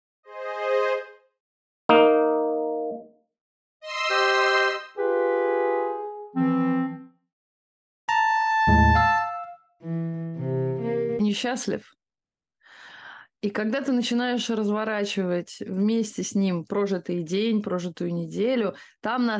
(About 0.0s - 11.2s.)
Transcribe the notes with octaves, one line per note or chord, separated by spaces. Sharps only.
G#4 C5 D#5
A#3 D#4
D#5 C6 E6
G4 C5
F4 G4 G#4 B4
E3 F3 C4
A5 A#5
D#2 A2 G#3
F5 E6
E3
C3
A#3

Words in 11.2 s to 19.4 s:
несчастлив. И когда ты начинаешь разворачивать вместе с ним прожитый день, прожитую неделю, там на